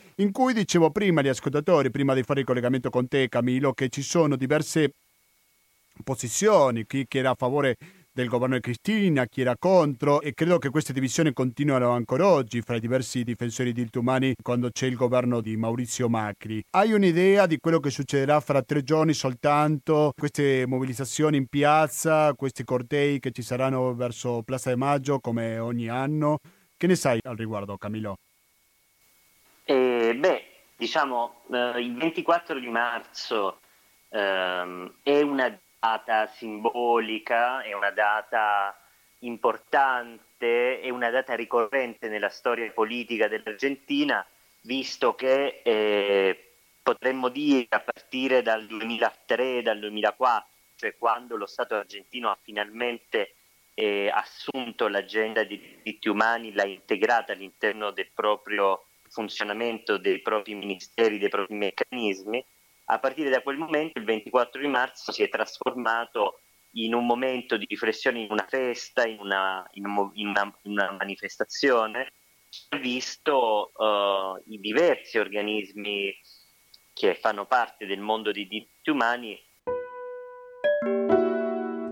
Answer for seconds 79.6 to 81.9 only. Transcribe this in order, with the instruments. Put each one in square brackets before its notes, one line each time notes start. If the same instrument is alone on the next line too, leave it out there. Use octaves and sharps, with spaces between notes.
[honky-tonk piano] B4
[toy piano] D5
[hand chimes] A#3 G4
[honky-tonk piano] E4 F#4